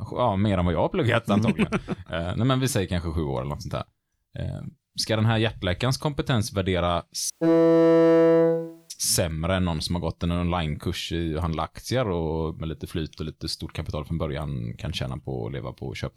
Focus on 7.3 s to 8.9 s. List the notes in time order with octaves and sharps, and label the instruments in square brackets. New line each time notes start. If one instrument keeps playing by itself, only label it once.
[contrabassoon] E3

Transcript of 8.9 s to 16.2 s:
sämre än någon som har gått en onlinekurs i att handla aktier och med lite flyt och lite stort kapital från början kan tjäna på att leva på att köpa